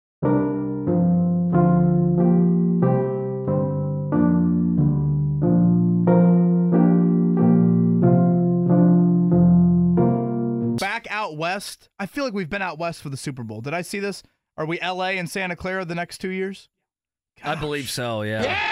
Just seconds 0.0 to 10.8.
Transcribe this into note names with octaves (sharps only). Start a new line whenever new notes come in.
C2 C3 G3 D4 A#4
G2 F3 C4 F4
D2 D3 F3 C4 F4
F3 A#3 G4
C3 G3 C4 G4
G2 D3 G3 C4
F2 F3 A#3 D4
D2 D3 G3
A#2 F3 D4
F3 C4 A#4
F3 A#3 D4 G4
A#2 F3 A#3 G4
C2 C3 F3 C4 F4
C3 F3 D4
F2 C3 F3
C3 G3 A#3 F4 A#4
A#2